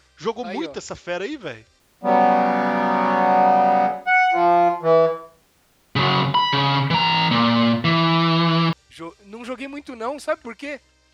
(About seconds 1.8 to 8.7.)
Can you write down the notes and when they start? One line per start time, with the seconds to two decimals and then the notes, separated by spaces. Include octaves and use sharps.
2.03 C#3 F#3 G3 B3
4.07 F#5
4.32 F3
4.83 E3
5.96 C#3 F#3
6.35 B5
6.53 C#3
6.90 E3 A#5
7.31 A#2
7.85 E3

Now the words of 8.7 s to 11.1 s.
Jo- Não joguei muito não, sabe por quê?